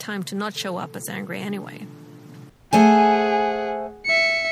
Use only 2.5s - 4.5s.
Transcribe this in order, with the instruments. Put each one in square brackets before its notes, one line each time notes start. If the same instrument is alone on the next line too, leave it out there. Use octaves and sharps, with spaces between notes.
[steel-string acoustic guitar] A3 C5 G#5 [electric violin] G#4 F#5
[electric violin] E5 C#7